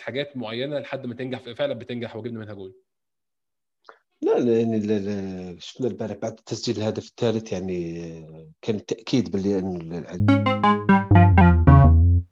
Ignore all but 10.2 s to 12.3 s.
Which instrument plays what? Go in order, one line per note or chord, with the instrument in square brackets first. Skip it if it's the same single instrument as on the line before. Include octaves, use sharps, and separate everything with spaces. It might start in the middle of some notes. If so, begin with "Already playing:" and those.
Already playing: [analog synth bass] G#2
[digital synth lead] C#4
C4
G#3
G3
[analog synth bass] G#2
[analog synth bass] G2 [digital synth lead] F3
[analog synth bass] F2 [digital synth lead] G3
[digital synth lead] F3
[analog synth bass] E2
[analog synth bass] E2 [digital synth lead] C#3
[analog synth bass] E2
F2